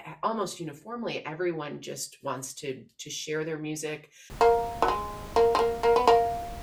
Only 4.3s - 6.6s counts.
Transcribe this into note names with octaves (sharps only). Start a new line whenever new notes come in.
A#3
F#3
G#3
A#3
G#3
A#3
A#3
B3
A#3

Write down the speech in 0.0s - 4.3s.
almost uniformly everyone just wants to to share their music